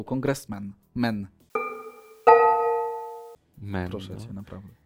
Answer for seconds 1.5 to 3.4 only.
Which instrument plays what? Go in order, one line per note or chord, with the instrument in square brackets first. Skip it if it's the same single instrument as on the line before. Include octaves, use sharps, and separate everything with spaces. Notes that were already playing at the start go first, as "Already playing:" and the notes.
[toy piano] A4
A#4 F5 A5